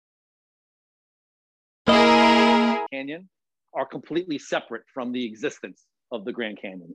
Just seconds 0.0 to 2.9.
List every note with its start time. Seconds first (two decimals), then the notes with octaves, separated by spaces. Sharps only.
1.88 A#3 E4 G#4 A#4 D#5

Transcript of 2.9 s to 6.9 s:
Canyon are completely separate from the existence of the Grand Canyon.